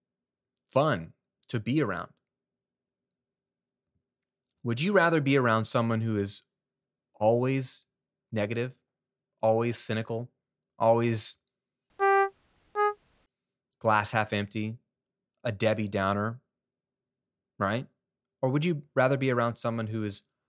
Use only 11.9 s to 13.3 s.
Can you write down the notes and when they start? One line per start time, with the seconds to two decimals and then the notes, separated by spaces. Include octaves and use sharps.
12.01 G4
12.76 G#4